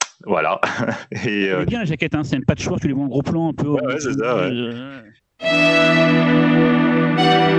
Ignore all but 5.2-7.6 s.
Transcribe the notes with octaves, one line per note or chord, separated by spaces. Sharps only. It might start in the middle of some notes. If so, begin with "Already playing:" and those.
E3 B3 D4 E5
E3 G3 D4 F#5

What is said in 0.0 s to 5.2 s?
Voilà. Et bien la jaquette, hein, c'est un patchwork, tu les vois en gros plan un peu. Ouais, c'est ça. Ouais.